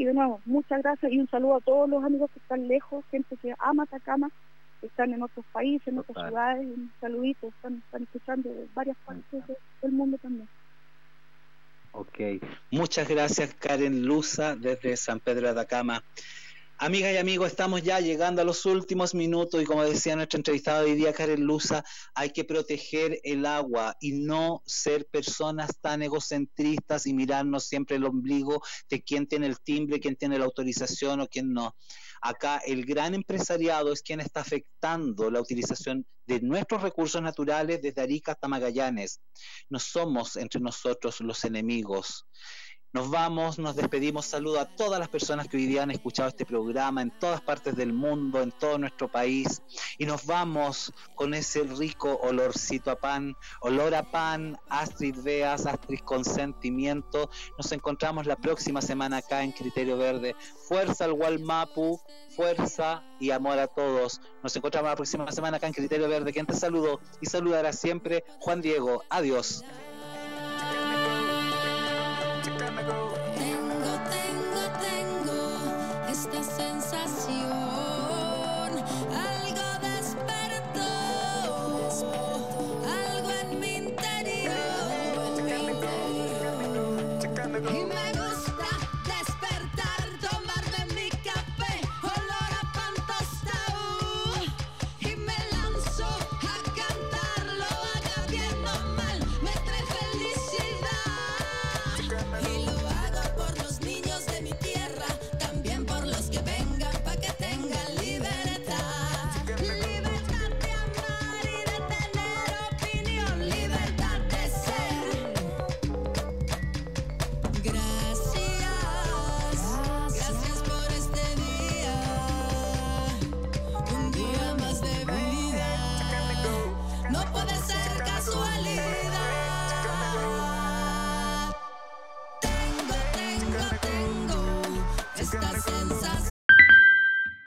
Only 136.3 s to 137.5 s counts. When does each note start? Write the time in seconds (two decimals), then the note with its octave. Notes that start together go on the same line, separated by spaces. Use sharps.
136.49 G6
136.59 B6
136.69 G6